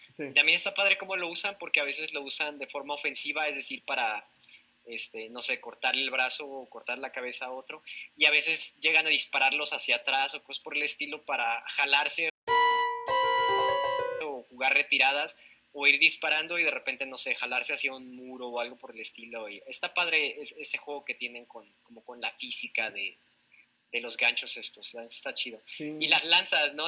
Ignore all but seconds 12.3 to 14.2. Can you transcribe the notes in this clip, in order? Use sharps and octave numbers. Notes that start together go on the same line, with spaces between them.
A#4 B5
C5 B5
A#4
A#4
G4
C5
C#5
C5
B4